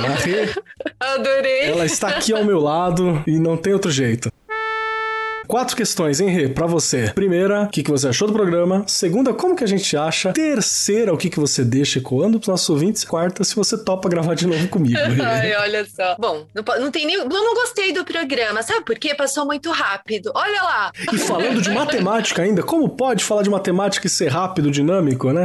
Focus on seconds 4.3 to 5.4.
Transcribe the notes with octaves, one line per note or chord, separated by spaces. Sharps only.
A4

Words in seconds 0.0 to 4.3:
A Rê. Adorei. Ela está aqui ao meu lado e não tem outro jeito.